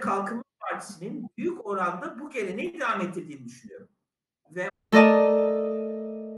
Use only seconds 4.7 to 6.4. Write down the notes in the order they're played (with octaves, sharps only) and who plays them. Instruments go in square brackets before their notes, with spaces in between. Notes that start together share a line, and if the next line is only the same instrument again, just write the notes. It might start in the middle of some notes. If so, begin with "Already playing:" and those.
[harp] A3 A4 A#4 D5 D#5 A5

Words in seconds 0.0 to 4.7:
Kalkınma Partisi'nin büyük oranda bu geleneği devam ettirdiğini düşünüyorum. Ve